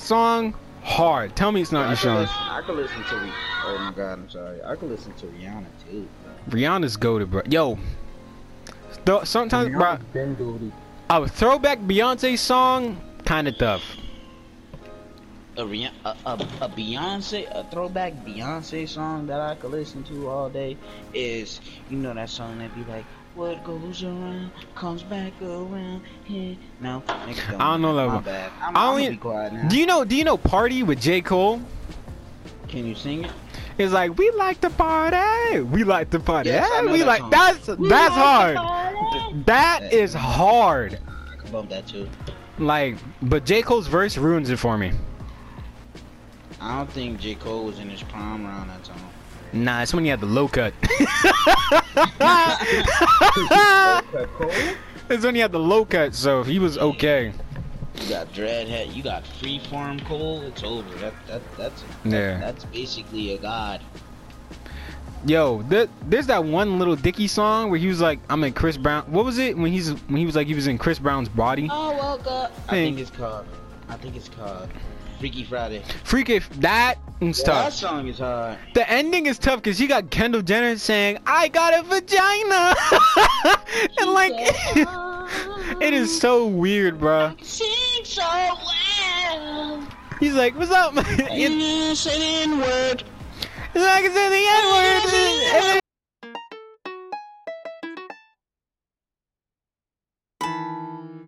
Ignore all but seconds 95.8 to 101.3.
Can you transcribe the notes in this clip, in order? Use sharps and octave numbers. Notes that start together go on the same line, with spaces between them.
A#3
A#5
A4
F#4
G#5
E5
E5
E4
F#4
A5
D#3 E3 A5 B5